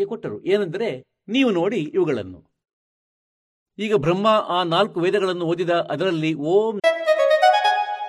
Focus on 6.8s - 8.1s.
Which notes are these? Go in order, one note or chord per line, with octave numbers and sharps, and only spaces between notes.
E5
D#5
C#5
D#5
F#5
G#5
G#5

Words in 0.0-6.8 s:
ಕೊಟ್ಟರು. ಏನೆಂದರೆ, ನೀವು ನೋಡಿ ಇವುಗಳನ್ನು. ಈಗ ಬ್ರಹ್ಮ ಆ ನಾಲ್ಕು ವೇದಗಳನ್ನು ಓದಿದ ಅದರಲ್ಲಿ ಓಂ